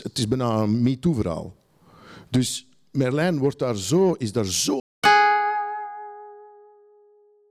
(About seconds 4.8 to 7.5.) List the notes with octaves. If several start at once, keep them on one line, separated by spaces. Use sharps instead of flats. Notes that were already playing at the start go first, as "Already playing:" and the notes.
G#4 F#5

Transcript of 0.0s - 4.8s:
het is bijna een MeToo-verhaal. Dus Merlijn wordt daar zo, is daar zo